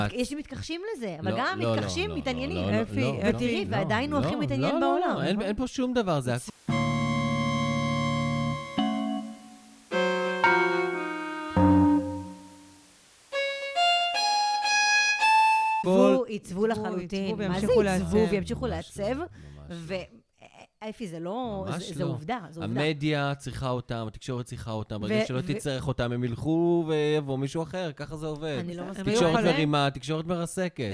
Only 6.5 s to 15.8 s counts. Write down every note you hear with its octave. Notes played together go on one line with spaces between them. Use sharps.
D2 A2 A#3 C#5 C6
A3 C#4 F#5
F#3 C5
F3 F#4 A#5 B5 F6 G6 C#7
D#4
F#2 D4 C5 A#5
C#5
F5
G#5
G#5
A5